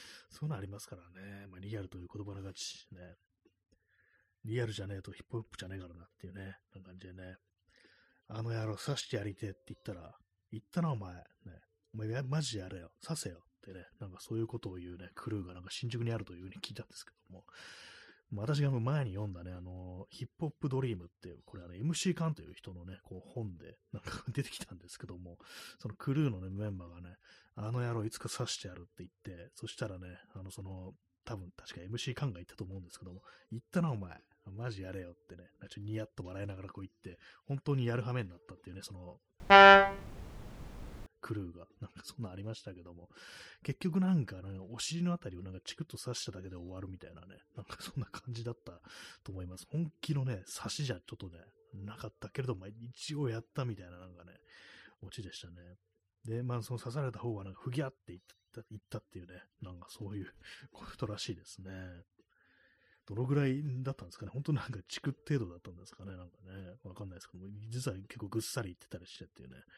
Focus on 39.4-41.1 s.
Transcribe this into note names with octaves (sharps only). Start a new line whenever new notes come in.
G3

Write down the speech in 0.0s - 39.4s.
そういうのありますからね、まあリアルという言葉の価値ね、リアルじゃねえとヒップホップじゃねえからなっていうね、な感じでね、あの野郎刺してやりてって言ったら、言ったなお前、ね、お前マジでやれよ、刺せよってね、なんかそういうことを言うね、クルーがなんか新宿にあるというふうに聞いたんですけども、私が前に読んだね、あの、ヒップホップドリームっていう、これあの、MC カンという人のね、こう本で、なんか 出てきたんですけども、そのクルーのね、メンバーがね、あの野郎いつか刺してやるって言って、そしたらね、あの、その、多分確か MC カンが言ったと思うんですけども、言ったなお前、マジやれよってね、ちょっとニヤッと笑いながらこう言って、本当にやる羽目になったっていうね、その